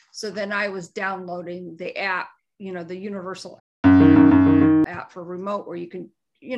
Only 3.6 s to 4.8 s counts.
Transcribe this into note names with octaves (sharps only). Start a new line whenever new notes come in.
F#2
D#3
F#2
F#2
D#3
D#3